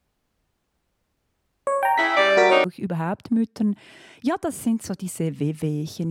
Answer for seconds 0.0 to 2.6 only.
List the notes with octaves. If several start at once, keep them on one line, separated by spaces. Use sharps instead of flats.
C#5
G5 A#5
C#3 E4 B6
G3 D5
F#4 A#4 B6
C4 D4 D#4 C#5